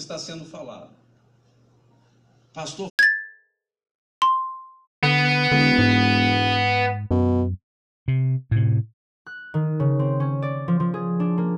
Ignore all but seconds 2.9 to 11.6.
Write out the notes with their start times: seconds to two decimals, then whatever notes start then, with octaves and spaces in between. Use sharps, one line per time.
2.99 G#6 A6
4.22 C6
5.03 D3 B3
5.52 E1 D3
5.79 G#2
7.11 F#2 B2
8.08 C3
8.51 A2 C3
9.27 F#6
9.54 D#3
9.80 C#3
9.99 C4
10.20 C#4
10.42 D5
10.68 F3
10.80 F3
10.94 G#4
11.20 D4
11.38 A#3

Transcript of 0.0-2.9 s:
está sendo falado. Pastor